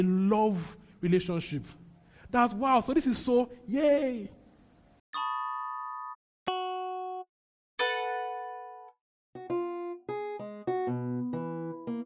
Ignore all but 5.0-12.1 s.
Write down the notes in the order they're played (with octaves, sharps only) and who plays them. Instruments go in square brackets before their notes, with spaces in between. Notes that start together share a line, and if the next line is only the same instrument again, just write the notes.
[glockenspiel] A5 B5 C#6 D#6 A6
[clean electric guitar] F#4
[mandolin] A4 B4 F#5
[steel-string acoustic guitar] F#4
F4
G#4
G#3
F#4
B2
E3
A#3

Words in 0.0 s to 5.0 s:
love relationship. That's wow. So this is so, yay.